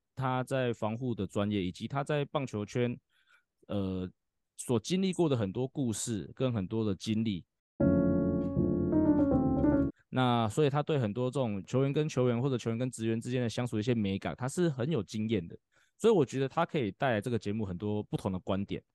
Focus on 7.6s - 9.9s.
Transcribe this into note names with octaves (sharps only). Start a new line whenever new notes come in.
F#1 F2 D3 F3 A3 C#4
F#1 F2 D3 F3 A3
D#4
D4
C#4
E1 D2 C#3 E3 A3 C4
C#4
D4
C#4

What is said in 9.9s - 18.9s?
那所以他对很多这种球员跟球员或者球员跟职员之间的相处一些美感，他是很有经验的。所以我觉得他可以带来这个节目很多不同的观点。